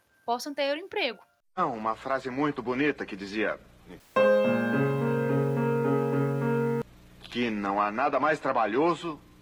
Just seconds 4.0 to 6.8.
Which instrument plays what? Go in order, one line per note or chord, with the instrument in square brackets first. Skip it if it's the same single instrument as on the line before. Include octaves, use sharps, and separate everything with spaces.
[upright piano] G#3 C5
A#2
C#3
A#3
C#3
A#3
C#3
C#3
A#3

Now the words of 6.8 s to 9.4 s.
que não há nada mais trabalhoso